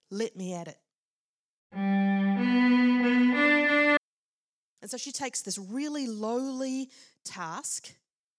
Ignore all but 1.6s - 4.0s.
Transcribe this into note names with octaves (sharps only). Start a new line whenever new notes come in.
G3
B3
B3
D4
D4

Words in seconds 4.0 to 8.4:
And so she takes this really lowly task